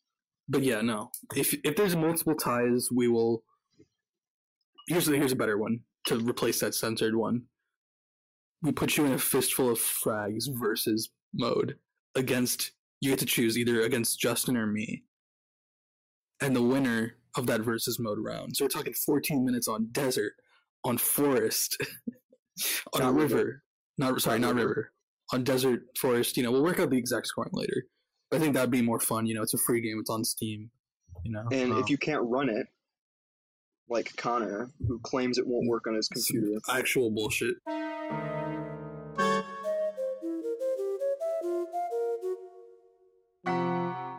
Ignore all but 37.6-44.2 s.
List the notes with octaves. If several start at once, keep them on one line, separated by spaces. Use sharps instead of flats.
D#4 E5
D2 D#3
G3 F#4 A4 C#5 G6 A6
D#5
C5
E4
A#4
C5
G4
C#5
E5
F4
F5
A#4
F#4
C3 F3 F#5 A#5 C#6 B6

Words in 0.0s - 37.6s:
but yeah, no. If if there's multiple ties, we will. Here's a, here's a better one to replace that censored one. We put you in a fistful of frags versus mode against. You get to choose either against Justin or me, and the winner of that versus mode round. So we're talking 14 minutes on desert, on forest, on Not river. river. Not sorry, Not not river. river. On desert, forest. You know, we'll work out the exact scoring later. I think that'd be more fun. You know, it's a free game. It's on Steam. You know, And Um, if you can't run it, like Connor, who claims it won't work on his computer, actual bullshit.